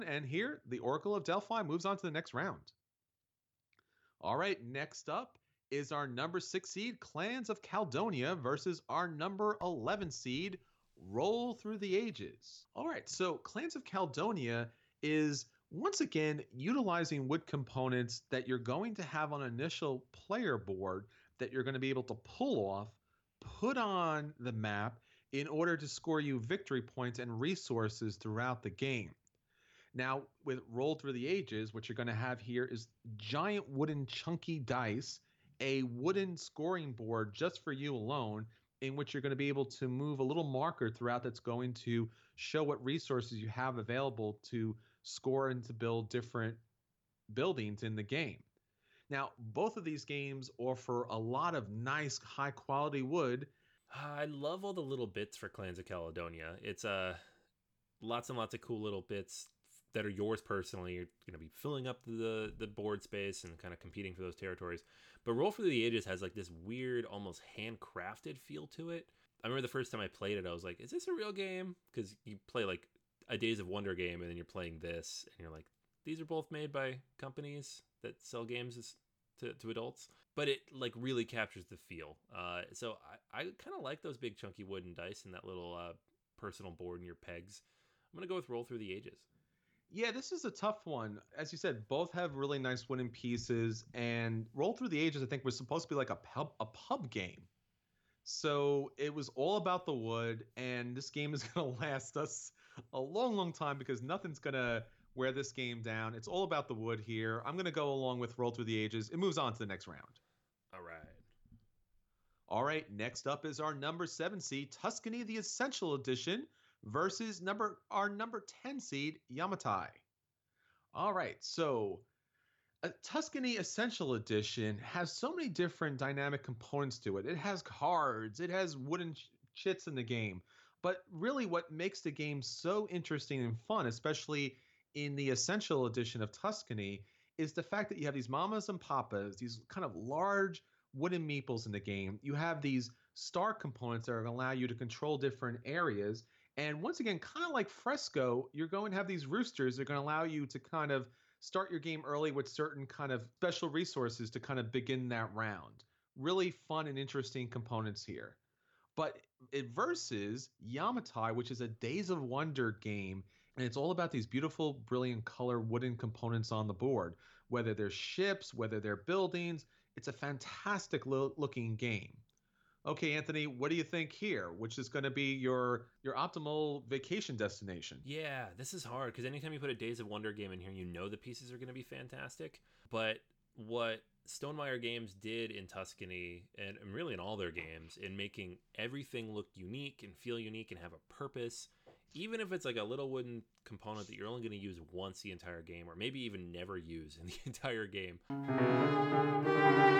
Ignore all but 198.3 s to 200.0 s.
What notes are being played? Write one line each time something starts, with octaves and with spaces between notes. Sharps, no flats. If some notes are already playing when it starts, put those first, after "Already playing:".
Already playing: C#3
C3 G#4
B2
C#3
D3
D3
D#3 G4
D3
C#3
D3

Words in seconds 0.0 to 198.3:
And here, the Oracle of Delphi moves on to the next round. All right, next up is our number six seed, Clans of Caledonia, versus our number 11 seed, Roll Through the Ages. All right, so Clans of Caledonia is once again utilizing wood components that you're going to have on initial player board that you're going to be able to pull off, put on the map in order to score you victory points and resources throughout the game. Now, with Roll Through the Ages, what you're going to have here is giant wooden chunky dice, a wooden scoring board just for you alone, in which you're going to be able to move a little marker throughout that's going to show what resources you have available to score and to build different buildings in the game. Now, both of these games offer a lot of nice, high quality wood. I love all the little bits for Clans of Caledonia. It's uh, lots and lots of cool little bits that are yours personally. You're going to be filling up the the board space and kind of competing for those territories. But Roll for the Ages has like this weird, almost handcrafted feel to it. I remember the first time I played it, I was like, "Is this a real game?" Because you play like a Days of Wonder game, and then you're playing this, and you're like, "These are both made by companies that sell games to, to adults." But it like really captures the feel. Uh, so I, I kind of like those big chunky wooden dice and that little uh, personal board and your pegs. I'm gonna go with Roll Through the Ages. Yeah, this is a tough one. As you said, both have really nice wooden pieces, and Roll Through the Ages, I think, was supposed to be like a pub a pub game. So it was all about the wood, and this game is going to last us a long, long time because nothing's going to wear this game down. It's all about the wood here. I'm going to go along with Roll Through the Ages. It moves on to the next round. All right. All right, next up is our number seven seed, Tuscany the Essential Edition versus number our number 10 seed Yamatai. All right, so a Tuscany Essential Edition has so many different dynamic components to it. It has cards, it has wooden ch- chits in the game. But really, what makes the game so interesting and fun, especially in the Essential Edition of Tuscany, is the fact that you have these mamas and papas, these kind of large wooden meeples in the game. You have these star components that are going to allow you to control different areas. And once again, kind of like Fresco, you're going to have these roosters that are going to allow you to kind of start your game early with certain kind of special resources to kind of begin that round. Really fun and interesting components here. but it versus Yamatai, which is a Days of Wonder game, and it's all about these beautiful, brilliant color wooden components on the board. Whether they're ships, whether they're buildings, it's a fantastic lo- looking game. Okay, Anthony, what do you think here? Which is going to be your your optimal vacation destination? Yeah, this is hard because anytime you put a Days of Wonder game in here, you know the pieces are going to be fantastic. But what Stonemaier Games did in Tuscany, and, and really in all their games, in making everything look unique and feel unique and have a purpose, even if it's like a little wooden component that you're only going to use once the entire game, or maybe even never use in the entire game.